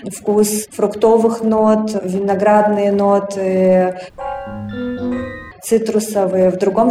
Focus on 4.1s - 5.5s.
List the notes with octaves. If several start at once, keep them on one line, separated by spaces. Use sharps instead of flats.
C5 C#5 G5 G#5 B5 F6
G#2
B3 F6 A6
G2 B3 F4
D#2 D#3 C5 D#6 A#6 B6